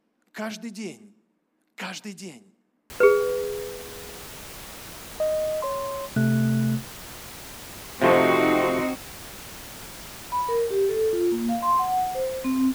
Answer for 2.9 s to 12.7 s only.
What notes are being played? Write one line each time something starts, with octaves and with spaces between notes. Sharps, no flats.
G#4 B4
D#5
C#5 C6
C3 A3 F#6
C3 F3 A3 C4 D#4 F#4
B5
A#4
G4
A4
F4
A#3
F5
C6
F#5
C5
C4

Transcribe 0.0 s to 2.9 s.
Каждый день, каждый день